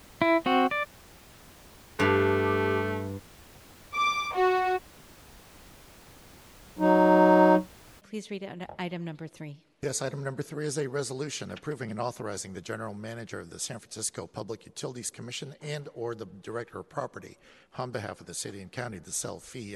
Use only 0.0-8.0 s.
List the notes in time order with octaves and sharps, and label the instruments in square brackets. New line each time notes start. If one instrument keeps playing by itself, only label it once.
[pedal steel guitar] E4
C4 F#4
D5
[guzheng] G2 [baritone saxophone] A3 [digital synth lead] G4
[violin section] D6
F#4
[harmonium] F#3 D#4